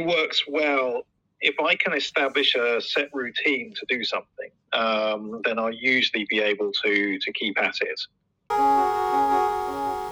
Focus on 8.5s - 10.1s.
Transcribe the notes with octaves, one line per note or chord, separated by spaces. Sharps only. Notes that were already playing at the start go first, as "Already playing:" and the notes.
Already playing: G#4 A#4
C#4
F#4
F#4
C#4
F#4
F#4
C#4
F#4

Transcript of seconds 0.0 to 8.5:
works well if I can establish a set routine to do something. Um, then I'll usually be able to to keep at it.